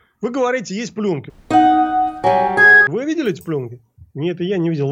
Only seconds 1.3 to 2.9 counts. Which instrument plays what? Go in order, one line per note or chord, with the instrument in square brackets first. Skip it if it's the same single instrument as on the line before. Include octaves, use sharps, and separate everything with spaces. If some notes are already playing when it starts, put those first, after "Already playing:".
[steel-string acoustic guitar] D#4 F#5
[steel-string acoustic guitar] F#3 G3 [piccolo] G#5
[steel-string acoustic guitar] G#4 [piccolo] G#6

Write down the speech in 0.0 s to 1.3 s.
Вы говорите, есть пленки.